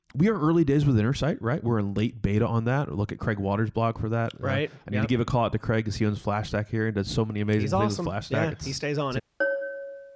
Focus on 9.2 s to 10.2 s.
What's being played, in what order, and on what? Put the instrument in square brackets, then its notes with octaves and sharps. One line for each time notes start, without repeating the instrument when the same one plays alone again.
[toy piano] C#5